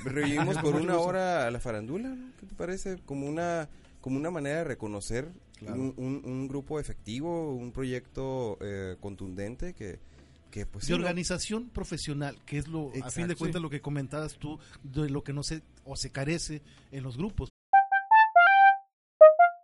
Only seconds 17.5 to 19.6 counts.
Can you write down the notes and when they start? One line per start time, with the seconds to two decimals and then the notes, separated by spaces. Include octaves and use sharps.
17.73 G5
17.92 G5
18.11 A5
18.36 F5
18.47 G5
19.21 D#5
19.39 F5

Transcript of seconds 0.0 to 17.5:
la- revivimos por una hora a la farándula, ¿no? ¿Qué te parece? Como una, como una manera de reconocer Claro. un, un- un grupo efectivo, un proyecto eh, contundente que, que pues de organización profesional, que es lo, a fin de cuentas, Sí. lo que comentabas tú, de lo que no se, o se carece en los grupos,